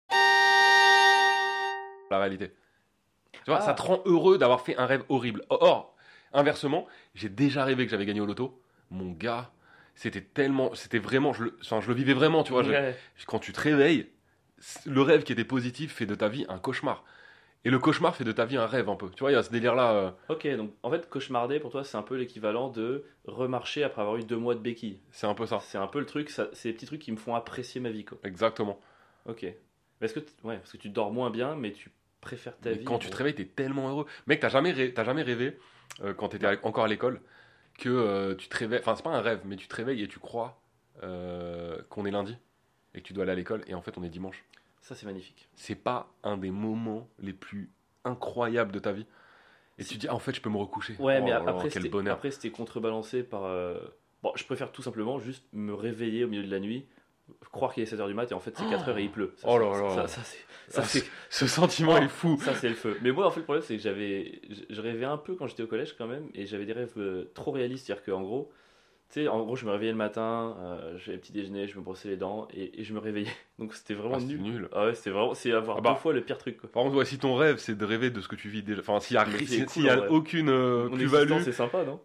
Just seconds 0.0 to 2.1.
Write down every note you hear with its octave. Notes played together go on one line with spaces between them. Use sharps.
G4 A#5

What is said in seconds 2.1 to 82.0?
la réalité. Tu vois, Ah. ça te rend heureux d'avoir fait un rêve horrible. Or, inversement, j'ai déjà rêvé que j'avais gagné au loto. Mon gars, c'était tellement, c'était vraiment, je le, enfin, je le vivais vraiment, tu vois. je- quand tu te réveilles, le rêve qui était positif fait de ta vie un cauchemar. Et le cauchemar fait de ta vie un rêve un peu. Tu vois, il y a ce délire-là. euh, Ok, donc en fait, cauchemarder pour toi, c'est un peu l'équivalent de remarcher après avoir eu deux mois de béquille. c'est un peu ça. C'est un peu le truc, ça- c'est les petits trucs qui me font apprécier ma vie, quoi. Exactement. Ok. Mais Est-ce que, t- ouais, parce que tu dors moins bien, mais tu préfères ta Mais vie. quand tu te réveilles, t'es tellement heureux. Mec, t'as jamais, t'as jamais rêvé, euh, quand t'étais à- encore à l'école, que euh, tu te réveilles. Enfin, c'est pas un rêve, mais tu te réveilles et tu crois qu'on est lundi? Et que tu dois aller à l'école et en fait on est dimanche. Ça, c'est magnifique. C'est pas un des moments les plus incroyables de ta vie. Et tu te dis, ah, en fait, je peux me recoucher. Ouais, Oh mais là, après, quel c'était, bonheur. après, c'était contrebalancé par. euh, Bon, je préfère tout simplement juste me réveiller au milieu de la nuit, croire qu'il est 7h du mat et en fait c'est 4h et il pleut. Ça, Oh là là. Ça, ça, c'est, ça, Ah, Ce sentiment est fou. ça, c'est le feu. Mais moi, en fait, le problème, c'est que j'avais. Je, je rêvais un peu quand j'étais au collège quand même, et j'avais des rêves euh, trop réalistes. C'est-à-dire qu'en gros. Tu sais, en gros, je me réveillais le matin, euh, j'avais petit déjeuner, je me brossais les dents et, et je me réveillais. Donc c'était vraiment Ah, c'est nul. nul. Ah ouais, c'était vraiment, c'est avoir Ah bah. deux fois le pire truc quoi. Par contre, ouais, si ton rêve c'est de rêver de ce que tu vis déjà, enfin, s'il y a, c'est y a aucune euh, plus-value c'est sympa, non?